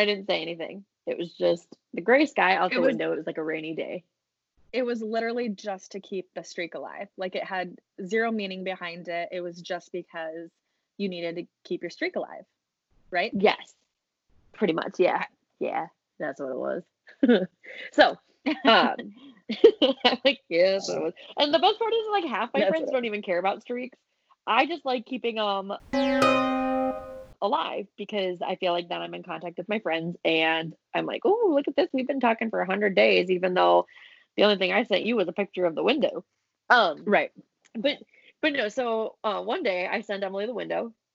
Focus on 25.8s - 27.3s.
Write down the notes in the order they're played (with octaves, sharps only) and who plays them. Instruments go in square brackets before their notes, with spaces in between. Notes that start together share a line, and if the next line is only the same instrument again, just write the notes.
[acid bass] C4 [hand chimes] C#5 G#5 B6
[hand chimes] C5 [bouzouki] D#5
[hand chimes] C5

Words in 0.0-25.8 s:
I didn't say anything. It was just the gray sky out the was- window. It was like a rainy day. it was literally just to keep the streak alive like it had zero meaning behind it it was just because you needed to keep your streak alive right Yes, pretty much. Yeah, yeah, that's what it was. so, um, I'm like, yeah, that's what it was. And the best part is, like, half my That's friends it don't even care about streaks. I just like keeping them